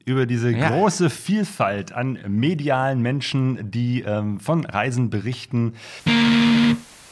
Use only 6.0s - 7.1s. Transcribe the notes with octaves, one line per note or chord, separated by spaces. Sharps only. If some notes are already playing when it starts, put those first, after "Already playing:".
D2 A#3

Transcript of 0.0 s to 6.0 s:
Über diese Ja. große Vielfalt an medialen Menschen, die ähm, von Reisen berichten,